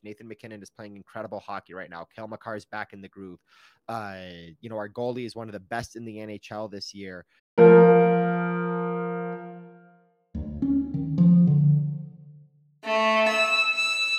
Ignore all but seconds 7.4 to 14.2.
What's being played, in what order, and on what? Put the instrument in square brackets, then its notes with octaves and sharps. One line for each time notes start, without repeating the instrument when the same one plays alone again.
[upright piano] F3 A#4
[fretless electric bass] D2
C#4
D#3
F3
D3
[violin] A3
E6
E6